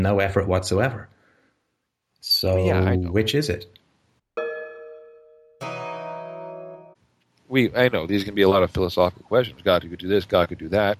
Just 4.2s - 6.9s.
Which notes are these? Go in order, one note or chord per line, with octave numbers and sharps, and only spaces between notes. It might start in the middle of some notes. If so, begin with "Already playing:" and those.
A#4 D#5
E3 F#3 D#4